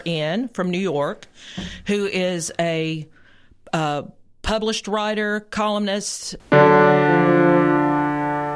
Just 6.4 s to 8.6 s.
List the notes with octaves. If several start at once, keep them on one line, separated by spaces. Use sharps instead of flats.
D3 F#3 D4
F3